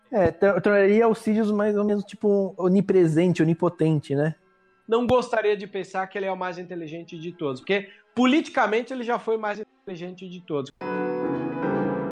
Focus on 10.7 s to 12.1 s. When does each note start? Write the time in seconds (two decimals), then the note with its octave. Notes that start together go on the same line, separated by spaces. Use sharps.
10.81 D3 F#3 B3 B4
11.22 E2 C#3 E3
11.52 B4
11.62 D2 C#3 E3 G3 A#3 C5